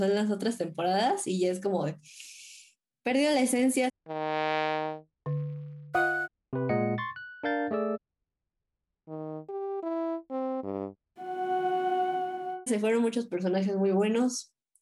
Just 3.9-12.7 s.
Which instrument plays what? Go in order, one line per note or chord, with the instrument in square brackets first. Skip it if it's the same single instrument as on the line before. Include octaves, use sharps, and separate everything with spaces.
[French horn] D#3
[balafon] D3
[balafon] F4 D#5 [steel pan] F5 F#5 D#6 [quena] F#6
[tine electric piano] C3 B4
A#2 G#3 D#5 F#5 C#7
C6 C#6 A6
F#6
D4 A#4 F5 G6 A6
A3 G#4 D5 E6
[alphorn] D#3
G4
E4
C4
G2
[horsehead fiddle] F#4 F#5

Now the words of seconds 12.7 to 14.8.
se fueron muchos personajes muy buenos,